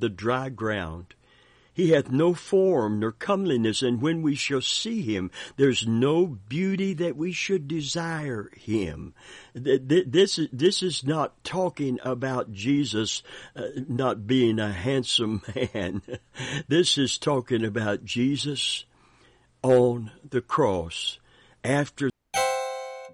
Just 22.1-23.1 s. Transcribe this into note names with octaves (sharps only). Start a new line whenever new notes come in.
C5 E5 F#5 G5